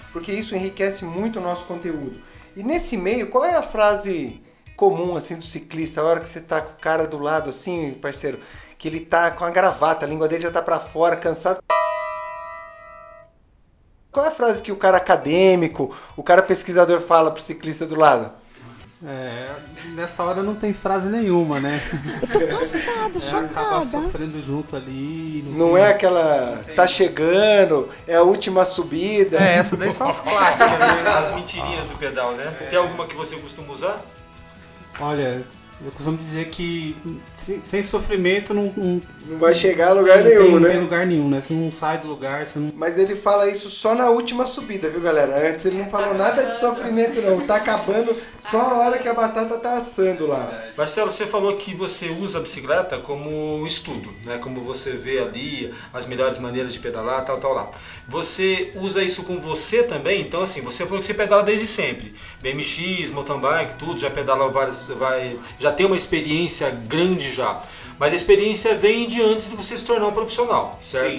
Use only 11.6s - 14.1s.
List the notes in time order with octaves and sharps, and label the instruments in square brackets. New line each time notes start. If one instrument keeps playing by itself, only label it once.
[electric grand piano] D#5 E5 B5 D6